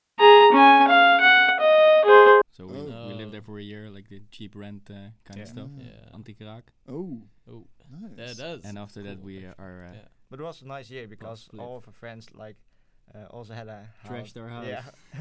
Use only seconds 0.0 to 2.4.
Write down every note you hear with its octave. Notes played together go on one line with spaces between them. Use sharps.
G#4 A#5
C#4 G#5
F5
F#5
D#5
G#4 C5